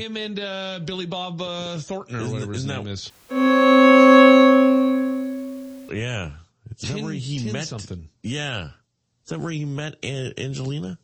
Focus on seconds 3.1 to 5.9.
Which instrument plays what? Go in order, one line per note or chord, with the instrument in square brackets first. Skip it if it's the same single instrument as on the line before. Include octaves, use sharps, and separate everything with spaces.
[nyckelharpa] C4 C#5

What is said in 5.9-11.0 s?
Yeah. Is that Tin- where he Tin met something. Yeah. Is that where he met Angelina?